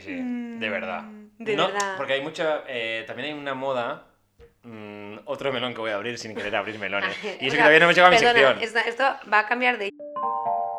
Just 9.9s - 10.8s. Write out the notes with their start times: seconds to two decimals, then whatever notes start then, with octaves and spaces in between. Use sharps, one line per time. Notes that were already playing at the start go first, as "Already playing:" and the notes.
Already playing: D4
10.00 D5
10.16 C6
10.23 A#4 G5 A#5
10.46 D5 F5 A5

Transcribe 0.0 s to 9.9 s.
sí. De verdad. De No, verdad. Porque hay mucha. eh, también hay una moda. mm, otro melón que voy a abrir sin querer abrir melones. Y O eso que todavía no hemos llegado a mi sección. Esto, esto va a cambiar de